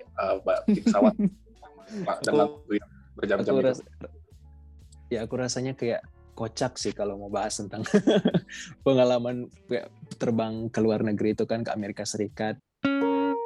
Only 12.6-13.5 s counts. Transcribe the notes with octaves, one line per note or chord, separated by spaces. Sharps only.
C#4
A#4